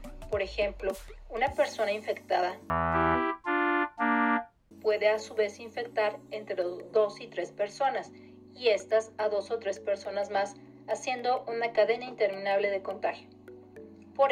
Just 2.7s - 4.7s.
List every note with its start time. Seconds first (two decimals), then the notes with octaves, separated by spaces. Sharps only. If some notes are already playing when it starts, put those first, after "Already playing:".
Already playing: E2 E3
2.93 E4 G4
3.45 D4 F4
3.99 A#3 D4